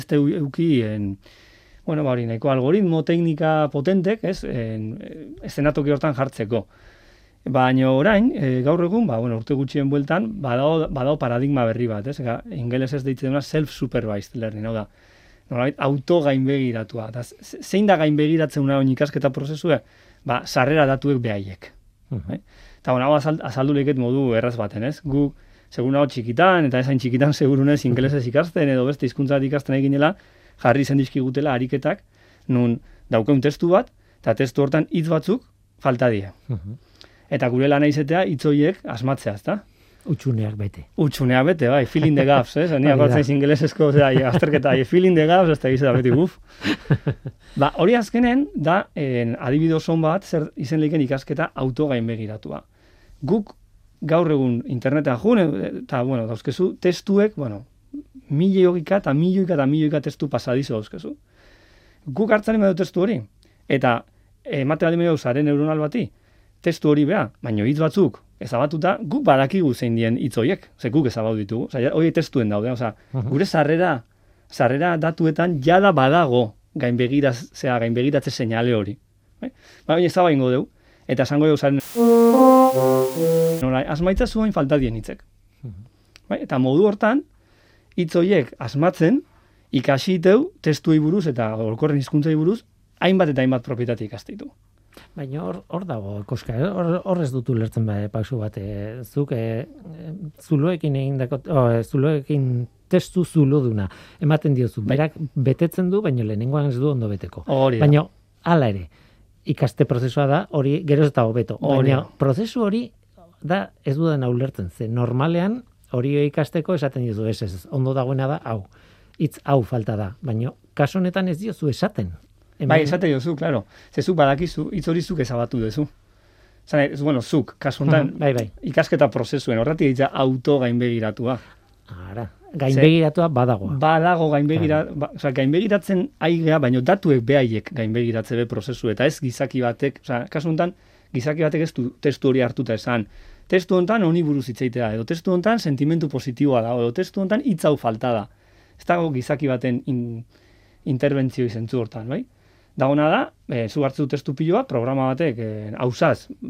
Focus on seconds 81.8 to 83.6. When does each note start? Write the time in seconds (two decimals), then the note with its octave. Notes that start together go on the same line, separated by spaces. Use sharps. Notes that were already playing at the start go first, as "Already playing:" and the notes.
81.97 A#3
82.33 C4
82.75 C3
83.16 E3